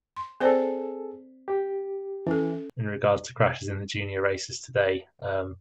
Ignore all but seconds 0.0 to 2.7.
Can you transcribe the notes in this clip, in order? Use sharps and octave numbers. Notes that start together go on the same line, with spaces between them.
C6
C4 G#4 A4 C5 D5
G4
E3 C#4 A4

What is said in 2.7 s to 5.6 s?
in regards to crashes in the junior races today. Um,